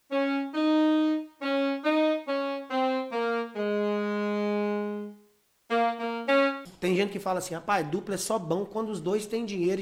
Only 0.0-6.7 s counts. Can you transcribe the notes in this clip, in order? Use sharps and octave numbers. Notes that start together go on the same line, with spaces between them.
C#4
D#4
C#4
D#4
C#4
C4
A#3
G#3
A#3
A#3
C#4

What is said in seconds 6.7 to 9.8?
Tem gente que fala assim, rapaz, dupla é só bom quando os dois têm dinheiro